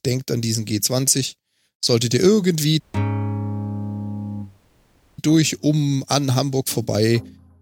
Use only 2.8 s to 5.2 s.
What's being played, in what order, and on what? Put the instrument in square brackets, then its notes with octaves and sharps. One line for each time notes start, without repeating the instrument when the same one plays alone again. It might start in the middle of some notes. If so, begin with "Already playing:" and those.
[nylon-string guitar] G#2 C#4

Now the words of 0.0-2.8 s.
denkt an diesen G20. Solltet ihr irgendwie